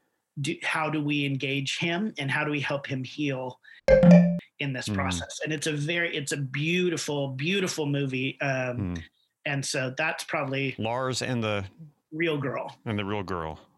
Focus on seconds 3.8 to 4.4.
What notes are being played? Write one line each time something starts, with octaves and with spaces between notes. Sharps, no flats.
G1 C5
F3
D5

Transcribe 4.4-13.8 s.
in this Mm. process. And it's a very it's a beautiful beautiful movie. Um, Mm. And so that's probably Lars and the real girl. and the real girl.